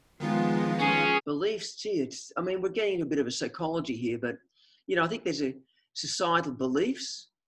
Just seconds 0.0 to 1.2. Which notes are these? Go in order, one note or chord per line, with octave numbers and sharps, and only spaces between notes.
D#3 F3 G#3 B3 F4
C#4 G#4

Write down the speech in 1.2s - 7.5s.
Beliefs, gee, it's, I mean, we're getting a bit of a psychology here, but, you know, I think there's a societal beliefs